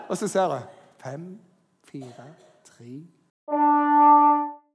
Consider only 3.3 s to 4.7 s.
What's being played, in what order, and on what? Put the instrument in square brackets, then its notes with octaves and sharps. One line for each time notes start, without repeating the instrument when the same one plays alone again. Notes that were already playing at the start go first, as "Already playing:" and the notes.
[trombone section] D4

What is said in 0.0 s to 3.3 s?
Og så ser hun. Fem, fire, tre,